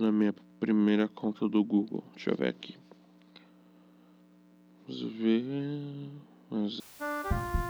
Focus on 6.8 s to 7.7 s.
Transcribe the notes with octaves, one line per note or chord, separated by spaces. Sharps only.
D4
G4
C3 F4
C3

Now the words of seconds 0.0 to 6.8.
na minha primeira conta do Google. Deixa eu ver aqui. Vamos ver. Vamos